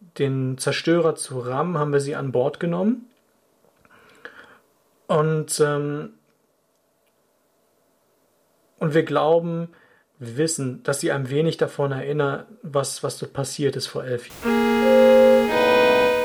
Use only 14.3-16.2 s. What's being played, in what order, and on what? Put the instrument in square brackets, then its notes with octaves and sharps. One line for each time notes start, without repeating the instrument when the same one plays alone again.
[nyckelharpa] A#3 G#4
[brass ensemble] C5
[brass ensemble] C2 A2 [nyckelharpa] D#4 B4